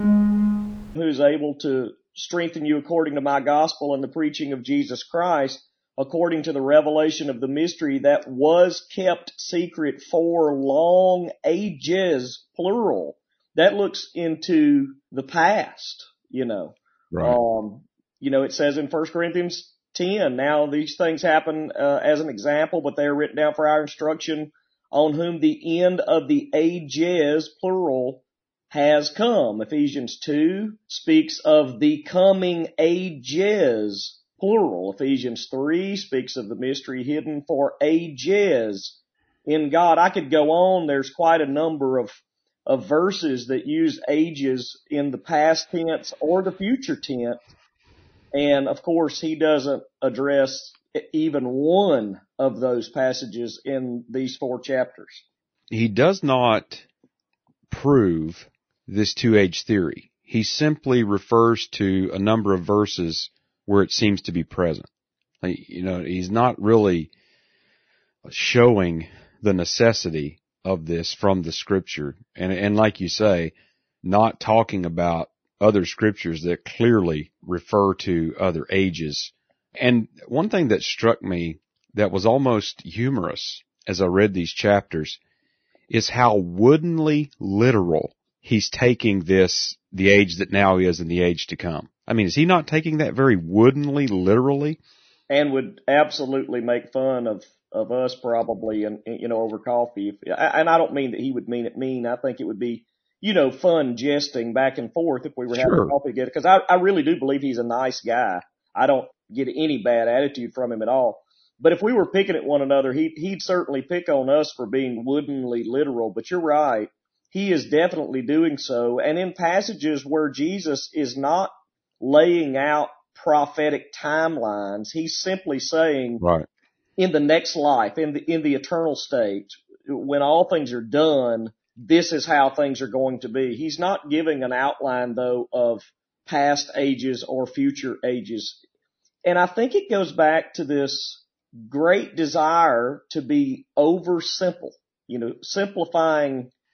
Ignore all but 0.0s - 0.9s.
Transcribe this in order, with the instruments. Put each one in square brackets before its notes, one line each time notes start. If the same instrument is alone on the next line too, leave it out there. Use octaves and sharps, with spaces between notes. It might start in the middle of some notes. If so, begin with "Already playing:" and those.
Already playing: [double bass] G#3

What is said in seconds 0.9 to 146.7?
who's able to strengthen you according to my gospel and the preaching of Jesus Christ, according to the revelation of the mystery that was kept secret for long ages, plural that looks into the past, you know. Right. Um, you know, it says in 1 Corinthians 10, now these things happen uh, as an example, but they are written down for our instruction on whom the end of the ages, plural, has come. Ephesians 2 speaks of the coming ages, plural. Ephesians 3 speaks of the mystery hidden for ages in God. I could go on. There's quite a number of of verses that use ages in the past tense or the future tense. And of course, he doesn't address even one of those passages in these four chapters. He does not prove this two-age theory. He simply refers to a number of verses where it seems to be present. You know, he's not really showing the necessity of this from the scripture. And, and like you say, not talking about other scriptures that clearly refer to other ages. And one thing that struck me that was almost humorous as I read these chapters is how woodenly literal he's taking this, the age that now is and the age to come. I mean, is he not taking that very woodenly literally? And would absolutely make fun of, of us probably and, you know, over coffee. and I don't mean that he would mean it mean. I think it would be, you know, fun jesting back and forth if we were having coffee together. Cause I, I really do believe he's a nice guy. I don't get any bad attitude from him at all. But if we were picking at one another, he, he'd certainly pick on us for being woodenly literal. But you're right. He is definitely doing so. And in passages where Jesus is not laying out prophetic timelines, he's simply saying, right. In the next life, in the, in the eternal state, when all things are done, this is how things are going to be. He's not giving an outline though of past ages or future ages. And I think it goes back to this great desire to be over simple, you know, simplifying